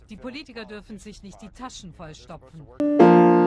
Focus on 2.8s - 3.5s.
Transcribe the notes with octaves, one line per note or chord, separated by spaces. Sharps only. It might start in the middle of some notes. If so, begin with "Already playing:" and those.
Already playing: D4
F3 A#3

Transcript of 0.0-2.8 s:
Die Politiker dürfen sich nicht die Taschen vollstopfen.